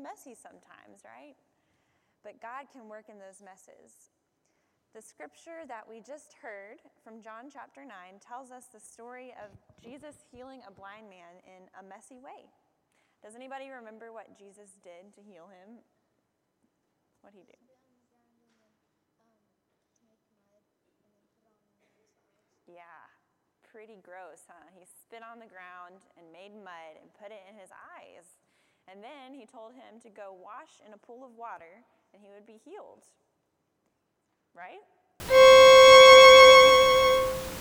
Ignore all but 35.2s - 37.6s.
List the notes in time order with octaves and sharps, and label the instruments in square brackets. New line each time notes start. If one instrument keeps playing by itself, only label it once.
[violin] C5 C#6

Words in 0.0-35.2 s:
messy sometimes, right? But God can work in those messes. The scripture that we just heard from John chapter 9 tells us the story of Jesus healing a blind man in a messy way. Does anybody remember what Jesus did to heal him? What'd he do? Yeah, pretty gross, huh? He spit on the ground and made mud and put it in his eyes. And then he told him to go wash in a pool of water and he would be healed. Right?